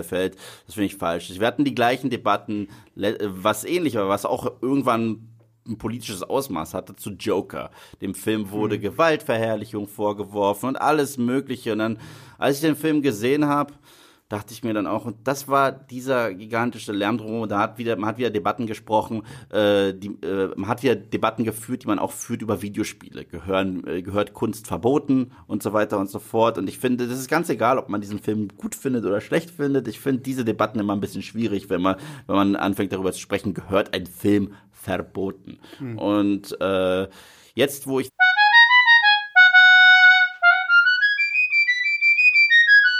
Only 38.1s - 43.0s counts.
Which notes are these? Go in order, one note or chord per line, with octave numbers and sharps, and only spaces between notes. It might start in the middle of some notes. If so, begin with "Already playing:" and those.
F#5
G#5
A#5
B5
A#5
G#5
F#5
F#5
F5
F#5
F6
F#6
G#6
D7
D#7
D7
B6
D7
D7
D#7
D7
A#6
G#6
F#6